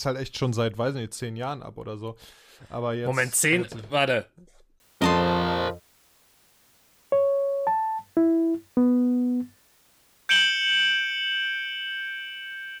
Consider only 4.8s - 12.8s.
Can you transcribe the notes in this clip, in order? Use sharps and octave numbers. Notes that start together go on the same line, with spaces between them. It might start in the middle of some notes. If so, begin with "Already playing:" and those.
F2 F3 A#4 C5 D#5 A5 C6
C#5
A5
E4
B3
G6 C#7 D7 E7 F#7 G7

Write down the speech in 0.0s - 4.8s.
halt echt schon seit, weiß nicht, zehn Jahren ab oder so. Aber jetzt. Moment, zehn, warte.